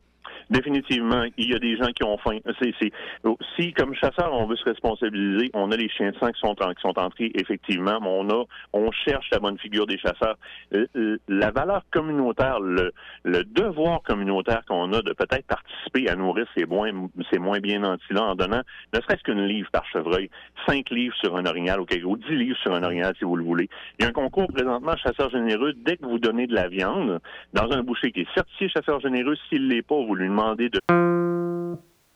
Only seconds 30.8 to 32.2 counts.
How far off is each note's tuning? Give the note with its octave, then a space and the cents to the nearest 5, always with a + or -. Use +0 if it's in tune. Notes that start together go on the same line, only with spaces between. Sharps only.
F3 -15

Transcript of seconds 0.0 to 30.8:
définitivement, il y a des gens qui ont faim. C'est, si, comme chasseur, on veut se responsabiliser, on a les chiens de sang qui sont, qui sont entrés, effectivement, mais on a, on cherche la bonne figure des chasseurs. Euh, la valeur communautaire, le, le devoir communautaire qu'on a de peut-être participer à nourrir ces moins, ces moins bien nantis-là en donnant ne serait-ce qu'une livre par chevreuil, cinq livres sur un orignal, OK, ou dix livres sur un orignal, si vous le voulez. Il y a un concours présentement, chasseur généreux, dès que vous donnez de la viande, dans un boucher qui est certifié chasseur généreux, s'il l'est pas, vous lui demandez de